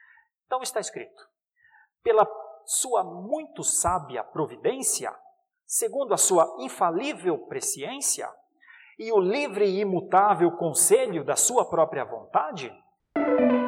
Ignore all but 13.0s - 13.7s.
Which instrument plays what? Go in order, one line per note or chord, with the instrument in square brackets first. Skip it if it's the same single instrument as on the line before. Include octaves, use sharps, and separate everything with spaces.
[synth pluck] D4 E5
B4
B3 D5
B4